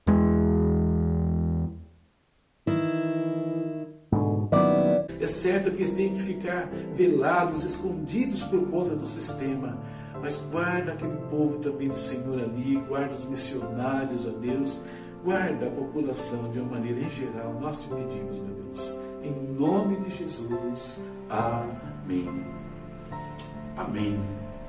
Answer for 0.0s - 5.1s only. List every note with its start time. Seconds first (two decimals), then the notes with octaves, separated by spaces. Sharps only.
0.07 E2 G#3
2.67 D#3 E3 E4
4.12 G#2 B2 D3
4.52 D#1 D#3 F#3 B3 E4 D5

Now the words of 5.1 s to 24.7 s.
É certo que eles têm que ficar velados, escondidos por conta do sistema, mas guarda aquele povo também do Senhor ali, guarda os missionários, a Deus Guarda a população de uma maneira em geral. Nós te pedimos, meu Deus. Em nome de Jesus. Amém. Amém.